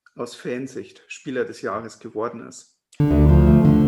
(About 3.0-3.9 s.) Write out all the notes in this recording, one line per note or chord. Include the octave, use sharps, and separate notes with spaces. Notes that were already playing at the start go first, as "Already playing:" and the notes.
Already playing: D3
D2
F3
A3
D3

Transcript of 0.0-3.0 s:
aus Fansicht Spieler des Jahres geworden ist.